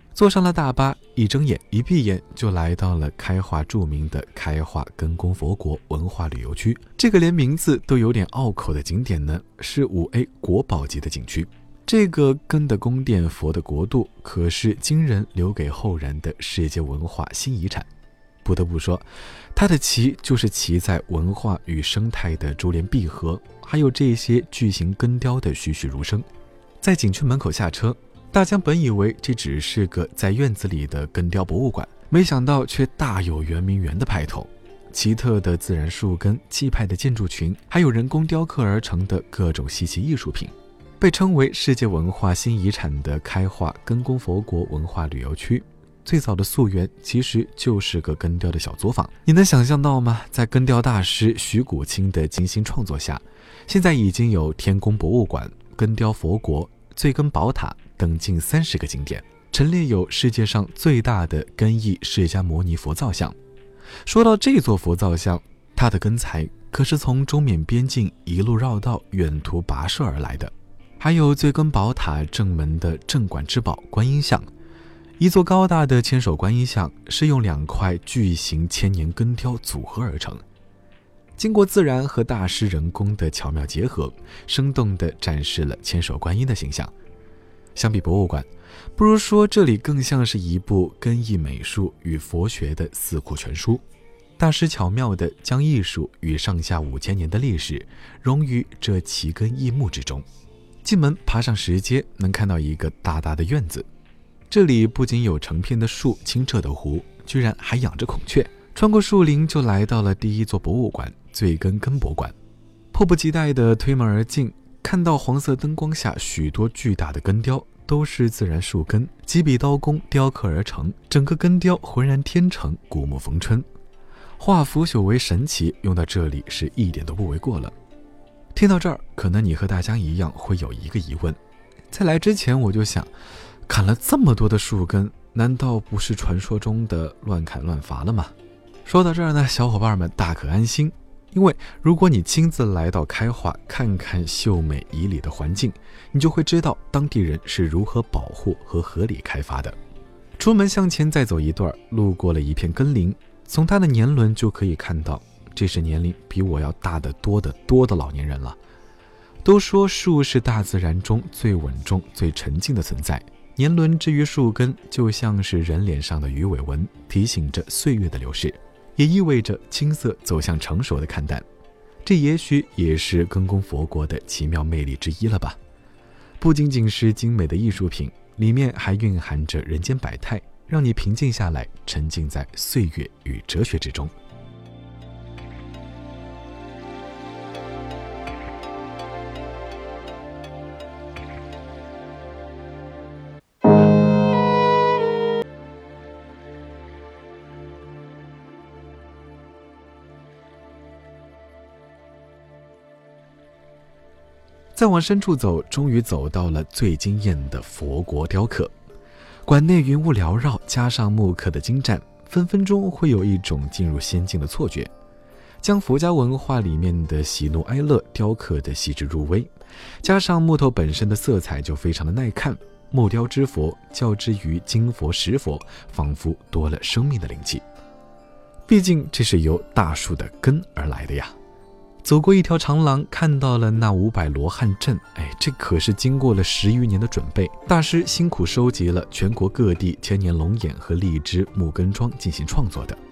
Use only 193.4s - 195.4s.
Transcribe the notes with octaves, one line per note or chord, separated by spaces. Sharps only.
G#2 D#3 G#3 C5
B4
A#4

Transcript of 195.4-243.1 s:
再往深处走，终于走到了最惊艳的佛国雕刻。馆内云雾缭绕，加上木刻的精湛，分分钟会有一种进入仙境的错觉。将佛家文化里面的喜怒哀乐雕刻的细致入微，加上木头本身的色彩就非常的耐看。木雕之佛，较之于金佛石佛，仿佛多了生命的灵气。毕竟这是由大树的根而来的呀。走过一条长廊，看到了那五百罗汉阵。哎，这可是经过了十余年的准备，大师辛苦收集了全国各地千年龙眼和荔枝、木根桩进行创作的。